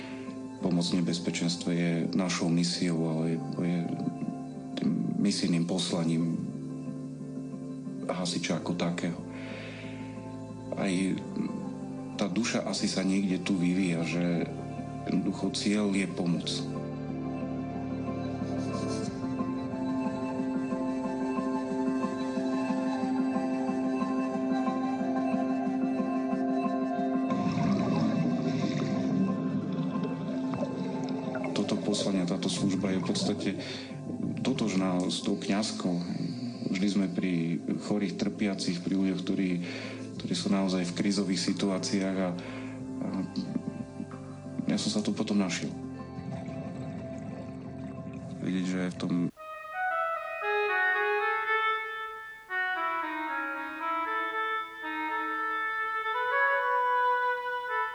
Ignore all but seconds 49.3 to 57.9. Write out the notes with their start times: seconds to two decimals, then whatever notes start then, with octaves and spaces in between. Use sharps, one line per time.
49.39 D#5
49.55 D#5
49.74 F#5
49.91 E5
50.16 D#5
50.42 G#4
50.68 F#4
50.95 G#4
51.20 A4
51.46 A4
52.50 F#4
52.76 E4
53.03 D#4
53.29 C#4
53.54 D#4
53.80 E4
54.06 A4
54.32 A4
54.83 D#4
55.10 A4
56.04 A4
56.14 B4
56.31 C#5
56.48 B4
57.69 A4